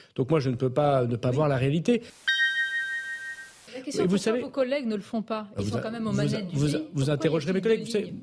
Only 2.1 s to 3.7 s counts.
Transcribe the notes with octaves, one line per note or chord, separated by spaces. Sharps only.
G6 A#6